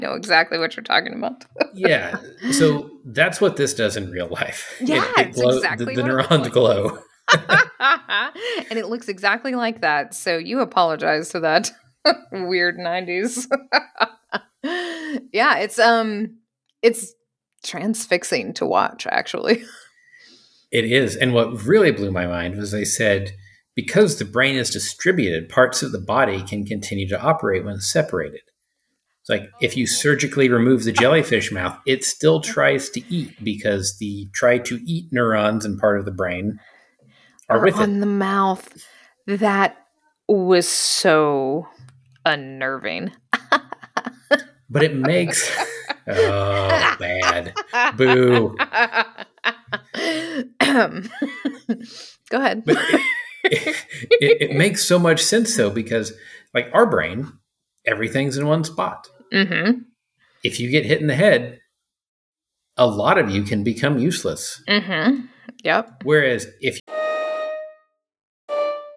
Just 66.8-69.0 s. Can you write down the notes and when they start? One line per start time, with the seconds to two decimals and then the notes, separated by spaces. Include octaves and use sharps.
66.91 D#5
68.50 D5